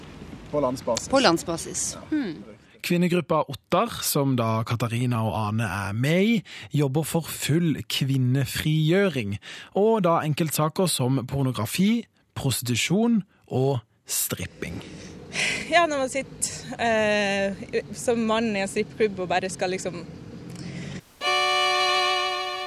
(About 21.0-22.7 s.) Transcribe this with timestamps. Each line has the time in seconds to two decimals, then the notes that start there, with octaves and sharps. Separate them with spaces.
21.22 F#4 D5